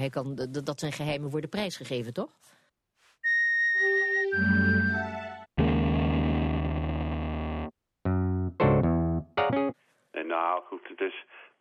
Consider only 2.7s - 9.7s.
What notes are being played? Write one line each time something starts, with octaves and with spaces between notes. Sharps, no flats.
A#6
G4
F#2 G3 A3 G6
E5 F#5 A5
D#2 C#3 G#3 A#3
F#2
C#2 G#2 D4 F#4 A4 C5
E2
G#4 C#5 D5 F5 F#5 A#5
C#4 G#4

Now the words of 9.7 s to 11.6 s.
En nou, goed, het is,